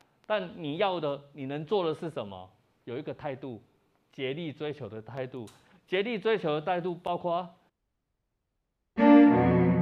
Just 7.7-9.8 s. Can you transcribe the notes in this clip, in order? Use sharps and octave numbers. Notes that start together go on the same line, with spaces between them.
A#3 D4
F2 B2 F#3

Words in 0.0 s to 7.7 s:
但你要的，你能做的是什么？有一个态度，竭力追求的态度，竭力追求的态度包括。